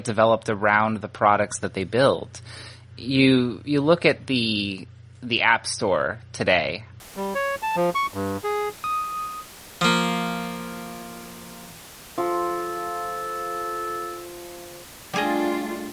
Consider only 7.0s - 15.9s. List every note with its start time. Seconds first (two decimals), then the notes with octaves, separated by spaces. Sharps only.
7.17 G3
7.35 C#5
7.63 A5
7.76 F3
7.95 C#6
8.14 G2
8.44 G#4
8.84 D#6
9.81 F3 A#3
12.18 F3 A4
15.14 G3 A3 D4 F4 G#4 D#5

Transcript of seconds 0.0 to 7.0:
developed around the products that they build. You you look at the the App Store today,